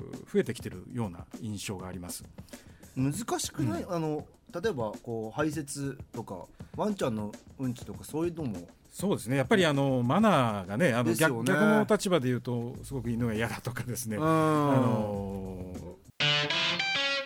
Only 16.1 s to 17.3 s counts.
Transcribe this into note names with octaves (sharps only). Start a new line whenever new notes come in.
D3
F3 E4
G5
C#4